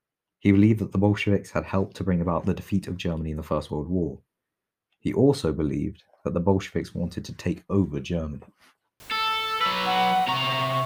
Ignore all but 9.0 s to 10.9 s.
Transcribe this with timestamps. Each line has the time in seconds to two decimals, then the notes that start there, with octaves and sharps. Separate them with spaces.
9.11 A4 E6
9.61 F#3 B4
9.86 F#5
10.28 C3 A#5 C#6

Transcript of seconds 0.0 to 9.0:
He believed that the Bolsheviks had helped to bring about the defeat of Germany in the First World War. He also believed that the Bolsheviks wanted to take over Germany.